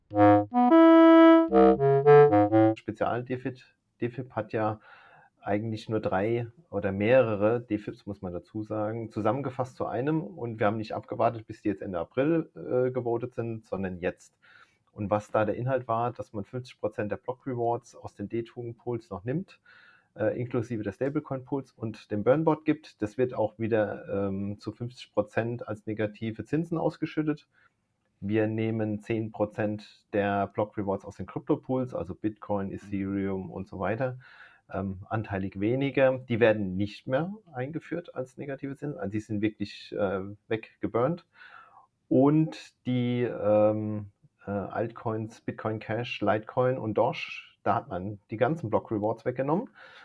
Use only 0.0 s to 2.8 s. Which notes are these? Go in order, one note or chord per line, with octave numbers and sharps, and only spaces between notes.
G#2
B3
E4
C2
C#3
D3
G#2
A2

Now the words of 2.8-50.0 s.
Spezial-DFIP DFIP hat ja eigentlich nur drei oder mehrere DFIPs, muss man dazu sagen, zusammengefasst zu einem und wir haben nicht abgewartet, bis die jetzt Ende April äh, gewotet sind, sondern jetzt. Und was da der Inhalt war, dass man 50% der Block Rewards aus den D-Token-Pools noch nimmt, äh, inklusive der Stablecoin-Pools und dem Burnbot gibt. Das wird auch wieder ähm, zu 50% als negative Zinsen ausgeschüttet. Wir nehmen 10% der Block Rewards aus den Crypto-Pools, also Bitcoin, Ethereum und so weiter, ähm, anteilig weniger. Die werden nicht mehr eingeführt als negative Zinsen, also die sind wirklich äh, weggeburnt. Und die ähm, äh, Altcoins, Bitcoin Cash, Litecoin und Doge, da hat man die ganzen Block Rewards weggenommen,